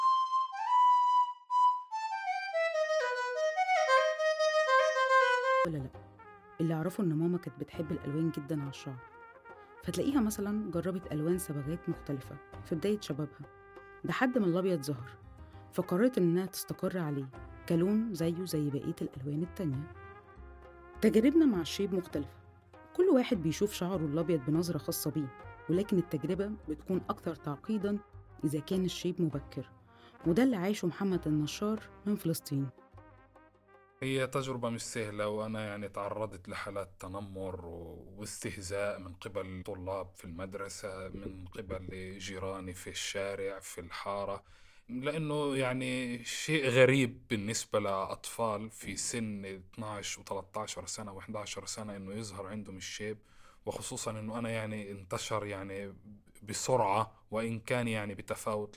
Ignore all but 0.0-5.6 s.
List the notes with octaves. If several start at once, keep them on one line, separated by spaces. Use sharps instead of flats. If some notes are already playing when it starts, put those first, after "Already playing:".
Already playing: C6
G5
A5
B5
B5
A5
G5
F#5
G5
E5
D#5
D#5
B4
B4
D#5
F#5
F#5
D#5
C5
D#5
D#5
D#5
D#5
C5
D#5
C5
C5
B4
C5